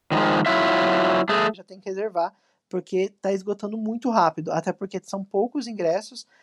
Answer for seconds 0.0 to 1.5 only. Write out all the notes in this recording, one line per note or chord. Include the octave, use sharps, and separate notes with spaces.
D#3 F3 G3 G#3
F#3 E4 F4 E5
A3 G#4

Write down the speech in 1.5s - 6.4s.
já tem que reservar, porque está esgotando muito rápido. Até porque são poucos ingressos